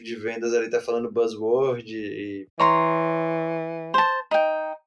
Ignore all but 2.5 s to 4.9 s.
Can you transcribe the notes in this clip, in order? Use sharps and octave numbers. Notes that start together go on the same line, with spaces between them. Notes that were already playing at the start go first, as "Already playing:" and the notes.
E3 C#5 A#5 C6
C5 A5
D#4 G5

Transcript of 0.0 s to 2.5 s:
de vendas ele tá falando buzzword e